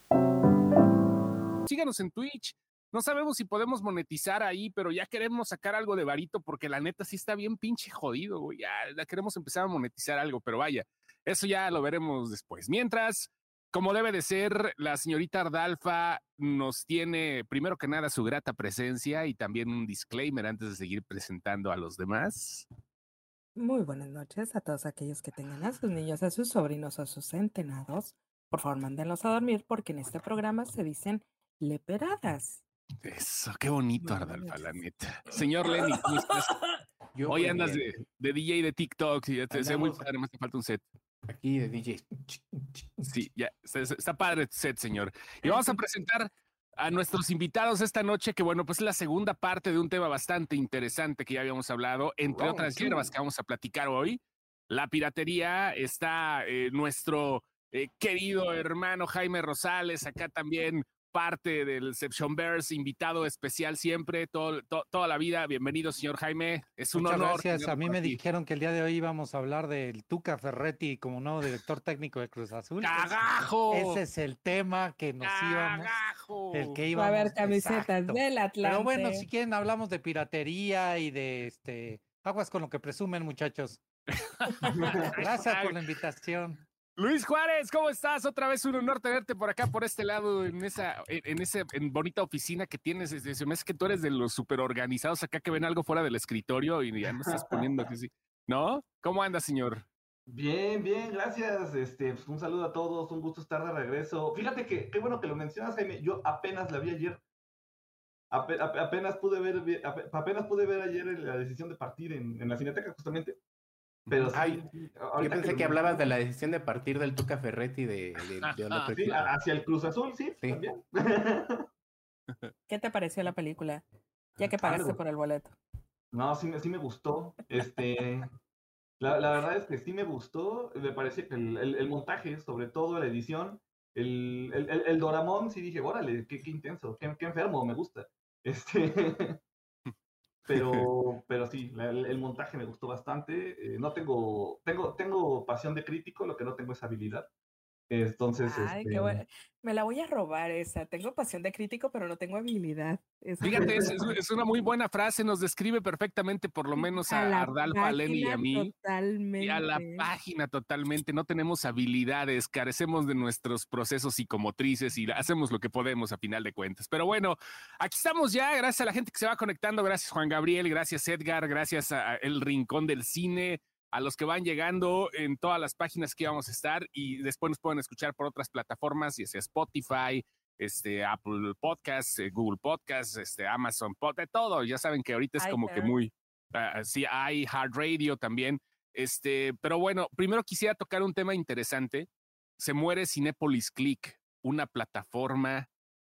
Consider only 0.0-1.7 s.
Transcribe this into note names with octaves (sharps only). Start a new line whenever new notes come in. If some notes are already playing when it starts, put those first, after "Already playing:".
C3 F#3 C4 E5
G2 D3 G3 B3
D5
A2 E3 G3 C4 E5